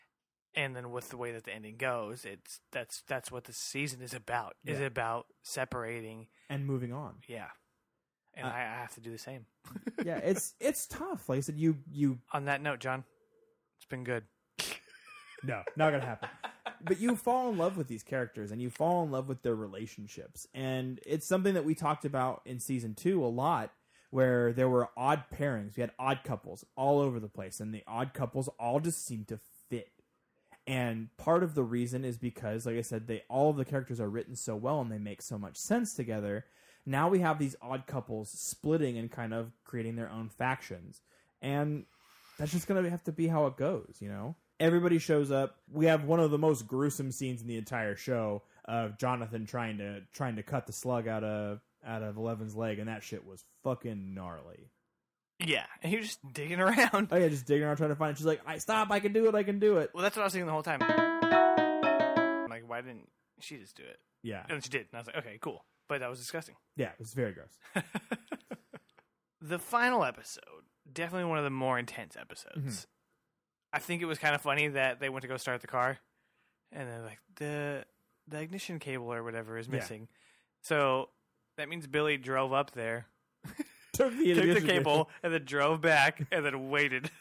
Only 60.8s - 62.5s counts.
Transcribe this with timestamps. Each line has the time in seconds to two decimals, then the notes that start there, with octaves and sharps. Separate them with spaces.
60.81 E4 E5 A#5 E6
60.89 D#4
60.98 E4
61.22 E4
61.31 F#4 E5 A#5 E6
61.57 D#4
61.83 C#4 E5 A#5 E6
62.00 D#4
62.16 E4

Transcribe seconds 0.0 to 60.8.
and then with the way that the ending goes, it's that's that's what the season is about. Is about separating. and moving on. Yeah, Uh, and I, I have to do the same. yeah, it's it's tough. Like I said, you you On that note, John, it's been good. No, not gonna happen. But you fall in love with these characters and you fall in love with their relationships. And it's something that we talked about in season two a lot, where there were odd pairings. We had odd couples all over the place, and the odd couples all just seemed to fit. And part of the reason is because, like I said, they all of the characters are written so well and they make so much sense together. Now we have these odd couples splitting and kind of creating their own factions. And that's just gonna have to be how it goes, you know. Everybody shows up. We have one of the most gruesome scenes in the entire show of Jonathan trying to trying to cut the slug out of out of Eleven's leg, and that shit was fucking gnarly. Yeah, and you're just digging around. Oh yeah, just digging around trying to find it. She's like, "I stop! I can do it! I can do it!" Well, that's what I was thinking the whole time.